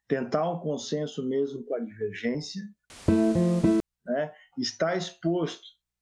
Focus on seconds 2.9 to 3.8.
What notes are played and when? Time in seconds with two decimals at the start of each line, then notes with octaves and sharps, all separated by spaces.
3.08 A3 E4
3.35 F3
3.64 A3 E4